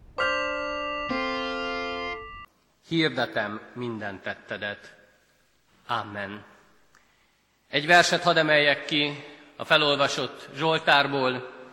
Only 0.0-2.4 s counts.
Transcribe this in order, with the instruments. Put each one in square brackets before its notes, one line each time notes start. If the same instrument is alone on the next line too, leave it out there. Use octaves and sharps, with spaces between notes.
[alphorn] D4 [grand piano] C5 F6 G6 [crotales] D6 B6 F7
[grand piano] C4 [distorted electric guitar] F4 [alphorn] A4